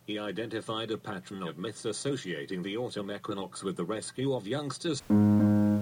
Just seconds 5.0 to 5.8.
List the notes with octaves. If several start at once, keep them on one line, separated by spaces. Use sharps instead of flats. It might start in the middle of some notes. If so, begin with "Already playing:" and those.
G#2
G#2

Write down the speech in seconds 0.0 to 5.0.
He identified a pattern of myths associating the autumn equinox with the rescue of youngsters